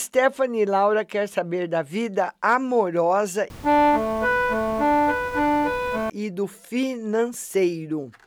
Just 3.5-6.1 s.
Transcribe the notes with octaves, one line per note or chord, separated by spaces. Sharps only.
D4
A3
B4
A3
D4
B4
D4
B4
A3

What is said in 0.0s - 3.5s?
Stephanie Laura quer saber da vida amorosa